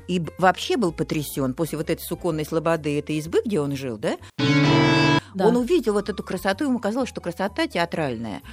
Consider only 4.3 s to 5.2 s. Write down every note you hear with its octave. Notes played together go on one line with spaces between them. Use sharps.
D3 C#4
E1 E4
D3